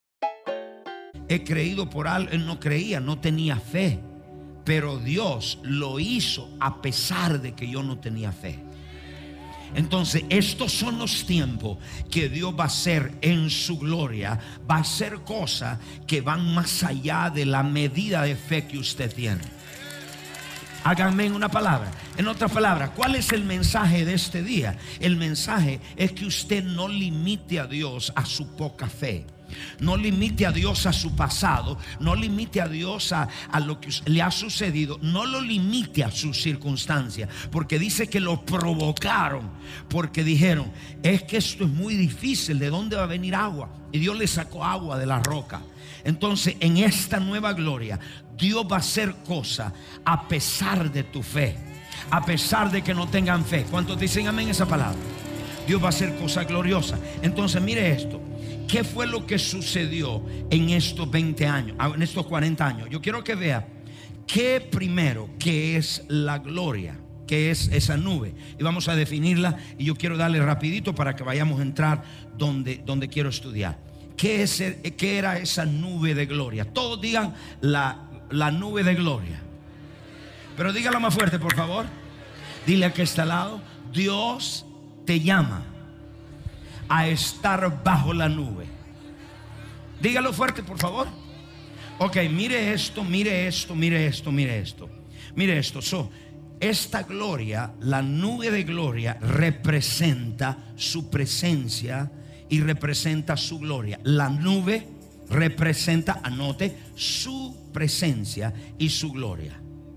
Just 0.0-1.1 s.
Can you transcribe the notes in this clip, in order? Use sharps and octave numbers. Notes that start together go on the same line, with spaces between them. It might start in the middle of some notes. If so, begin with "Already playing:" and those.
A4 E5 G#5
A3 F4 G4 C#5 D#5
F4 G4